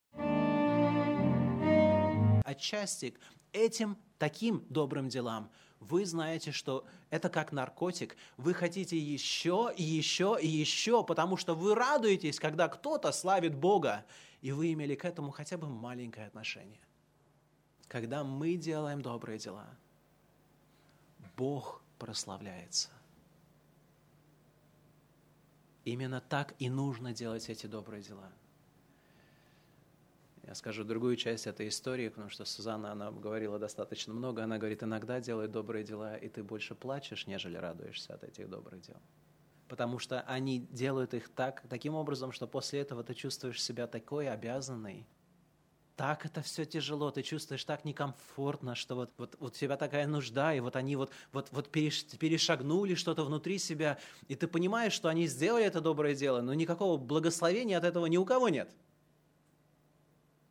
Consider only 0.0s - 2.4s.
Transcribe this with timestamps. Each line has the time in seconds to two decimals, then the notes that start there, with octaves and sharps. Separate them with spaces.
0.17 D#2 D#3 G#3 D4
0.65 A#2 F3 A#3
1.14 F2 C3 G3 A#3
1.63 G2 F3 A#3 D#4
2.11 G#2 D#3 A#3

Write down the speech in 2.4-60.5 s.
отчасти к этим таким добрым делам, вы знаете, что это как наркотик. Вы хотите еще и еще и еще, потому что вы радуетесь, когда кто-то славит Бога, и вы имели к этому хотя бы маленькое отношение. Когда мы делаем добрые дела, Бог прославляется. Именно так и нужно делать эти добрые дела– я скажу другую часть этой истории, потому что Сузанна, она говорила достаточно много. Она говорит, иногда делай добрые дела, и ты больше плачешь, нежели радуешься от этих добрых дел. Потому что они делают их так, таким образом, что после этого ты чувствуешь себя такой обязанной. Так это все тяжело, ты чувствуешь так некомфортно, что вот, вот, вот у тебя такая нужда, и вот они вот, вот, вот перешагнули что-то внутри себя, и ты понимаешь, что они сделали это доброе дело, но никакого благословения от этого ни у кого нет.